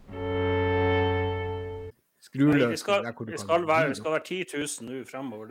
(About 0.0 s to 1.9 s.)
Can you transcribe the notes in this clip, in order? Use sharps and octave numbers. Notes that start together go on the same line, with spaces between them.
F#2 A4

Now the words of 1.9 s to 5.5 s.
skruløsning. Det det det skal være 10 000 nå fremover.